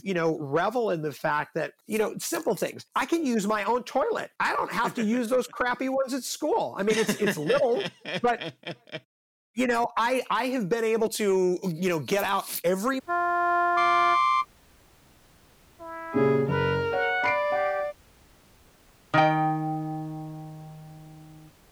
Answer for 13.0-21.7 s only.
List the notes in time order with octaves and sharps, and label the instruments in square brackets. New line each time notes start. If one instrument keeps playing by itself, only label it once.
[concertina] F4
[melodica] C6 D6
[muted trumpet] E4
[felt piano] A#2 C#3 G4 [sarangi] G#4
[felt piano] F#1 [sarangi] A#4 [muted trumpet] B4
[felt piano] C#5 [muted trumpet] F#5
[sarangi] D5 [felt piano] B5 C7 D7
[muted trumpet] G4 [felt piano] F#5
[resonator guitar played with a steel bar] D#3 G5